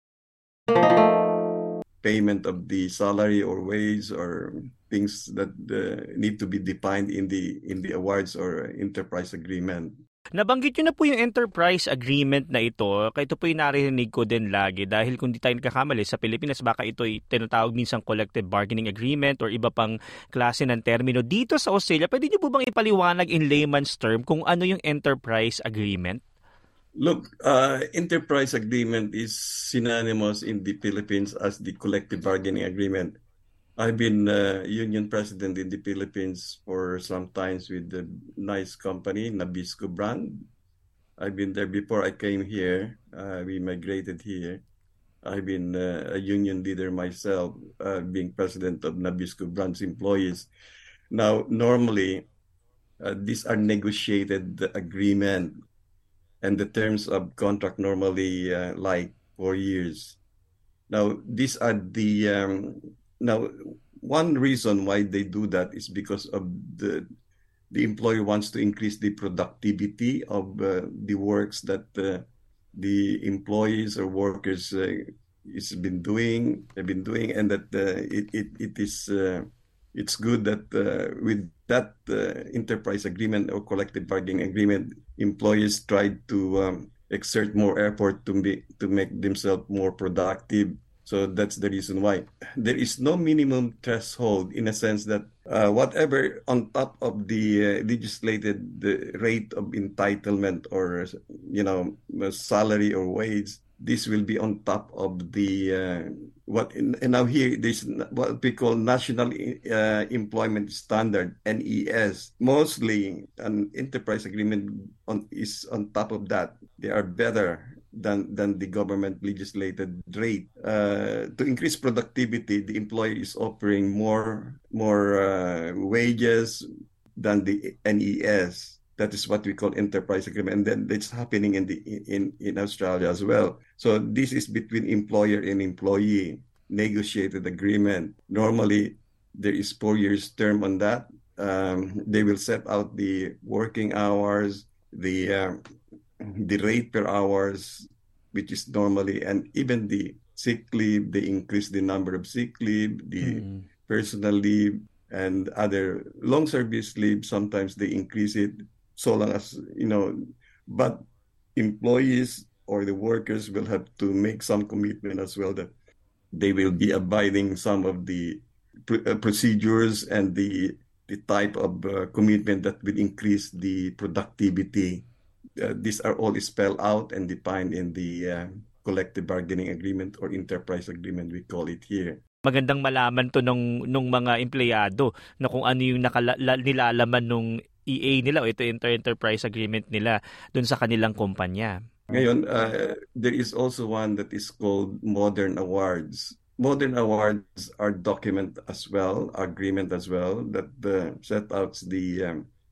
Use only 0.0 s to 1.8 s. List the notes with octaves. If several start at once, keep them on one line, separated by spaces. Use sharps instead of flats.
A#3
F3
D#4
F3
A3